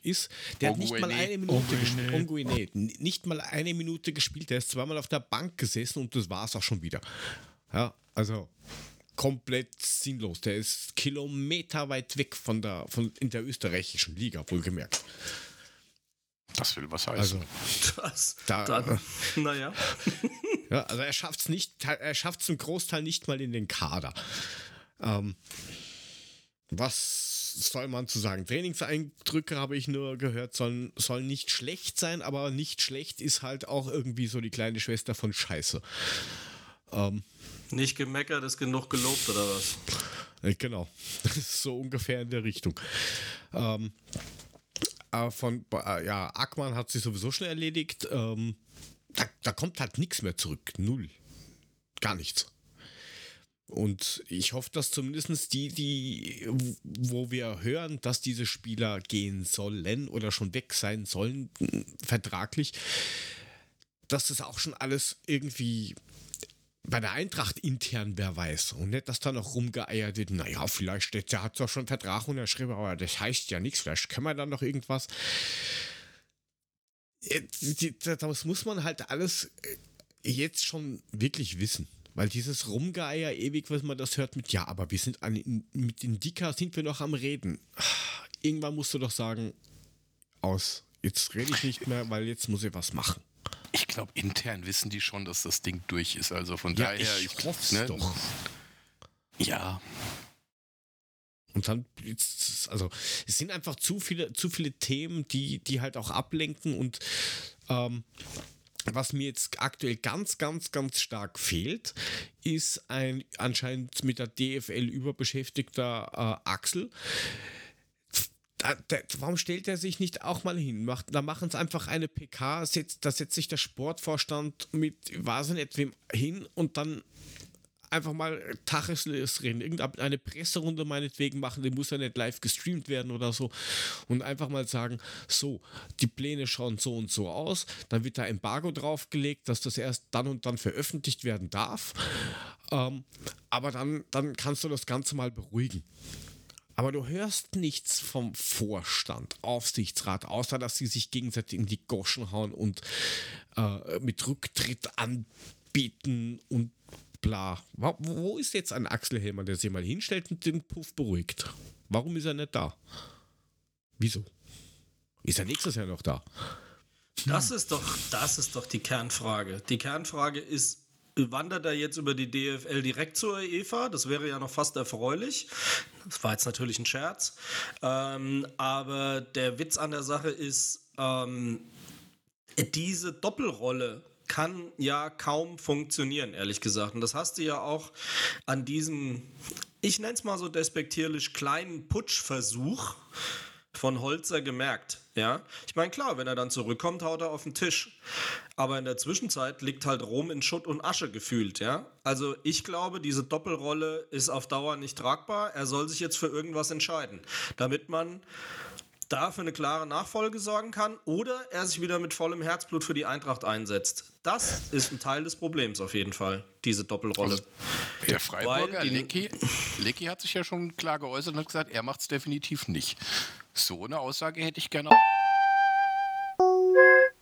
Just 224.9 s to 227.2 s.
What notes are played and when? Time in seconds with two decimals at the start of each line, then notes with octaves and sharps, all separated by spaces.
224.91 G5 A5
226.40 F#4
226.74 C5 G#6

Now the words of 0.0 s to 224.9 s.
ist. Der hat nicht mal Onguene. eine Minute gespielt. Onguene. Onguene. Nicht mal eine Minute gespielt. Der ist zweimal auf der Bank gesessen und das war es auch schon wieder. Ja, also komplett sinnlos. Der ist kilometerweit weg von der, von, in der österreichischen Liga, wohlgemerkt. Das will was heißen. Also, Das, Da- dann, naja. ja, also er schafft es nicht, er schafft es im Großteil nicht mal in den Kader. Ähm, was soll man zu sagen? Trainingseindrücke habe ich nur gehört, sollen, sollen nicht schlecht sein, aber nicht schlecht ist halt auch irgendwie so die kleine Schwester von Scheiße. Ähm, Nicht gemeckert, ist genug gelobt, oder was? Äh, Genau, das ist so ungefähr in der Richtung. Ähm, äh, von, äh, ja, Ackmann hat sich sowieso schon erledigt. Ähm, da, da kommt halt nichts mehr zurück. Null. Gar nichts. Und ich hoffe, dass zumindest die, die, wo wir hören, dass diese Spieler gehen sollen oder schon weg sein sollen, vertraglich, dass das auch schon alles irgendwie bei der Eintracht intern wer weiß und nicht, dass da noch rumgeeiert wird, naja, vielleicht der hat doch schon einen Vertrag unterschrieben, aber das heißt ja nichts, vielleicht können wir dann noch irgendwas. Äh, das muss man halt alles äh, jetzt schon wirklich wissen. Weil dieses Rumgeier ewig, was man das hört mit, ja, aber wir sind an, mit Indika sind wir noch am Reden. Irgendwann musst du doch sagen, aus. Jetzt rede ich nicht mehr, weil jetzt muss ich was machen. Ich glaube, intern wissen die schon, dass das Ding durch ist. Also von ja, daher. Ich, ich hoffe es ne? doch. Ja. Und dann, also, es sind einfach zu viele, zu viele Themen, die, die halt auch ablenken und ähm, was mir jetzt aktuell ganz, ganz, ganz stark fehlt, ist ein anscheinend mit der DFL überbeschäftigter äh, Axel. Da, da, warum stellt er sich nicht auch mal hin? Macht, da machen es einfach eine PK, setzt, da setzt sich der Sportvorstand mit, weiß nicht wem hin und dann einfach mal Taches reden, irgendeine Presserunde meinetwegen machen, die muss ja nicht live gestreamt werden oder so. Und einfach mal sagen, so, die Pläne schauen so und so aus, dann wird da Embargo draufgelegt, dass das erst dann und dann veröffentlicht werden darf, ähm, aber dann, dann kannst du das Ganze mal beruhigen. Aber du hörst nichts vom Vorstand, Aufsichtsrat, außer dass sie sich gegenseitig in die Goschen hauen und äh, mit Rücktritt anbieten und bla. Wo ist jetzt ein Axel Helmer, der sich mal hinstellt und den Puff beruhigt? Warum ist er nicht da? Wieso? Ist er nächstes Jahr noch da? Das ist doch, das ist doch die Kernfrage. Die Kernfrage ist, wandert er jetzt über die DFL direkt zur UEFA? Das wäre ja noch fast erfreulich. Das war jetzt natürlich ein Scherz. Ähm, aber der Witz an der Sache ist, ähm, diese Doppelrolle kann ja kaum funktionieren, ehrlich gesagt. Und das hast du ja auch an diesem, ich nenne es mal so despektierlich, kleinen Putschversuch von Holzer gemerkt. Ja, ich meine, klar, wenn er dann zurückkommt, haut er auf den Tisch. Aber in der Zwischenzeit liegt halt Rom in Schutt und Asche gefühlt. Ja, also ich glaube, diese Doppelrolle ist auf Dauer nicht tragbar. Er soll sich jetzt für irgendwas entscheiden, damit man da für eine klare Nachfolge sorgen kann oder er sich wieder mit vollem Herzblut für die Eintracht einsetzt. Das ist ein Teil des Problems auf jeden Fall, diese Doppelrolle. Also, der Freiburger Lecky, Lecky hat sich ja schon klar geäußert und hat gesagt, er macht es definitiv nicht. So eine Aussage hätte ich gerne